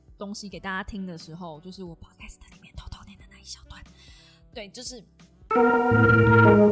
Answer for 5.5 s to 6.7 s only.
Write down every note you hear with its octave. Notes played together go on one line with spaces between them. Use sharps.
A4
B3 A#4
B3
A2
A2
A2
G#3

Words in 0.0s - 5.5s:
东西给大家听的时候，就是我 podcast 里面。对，就是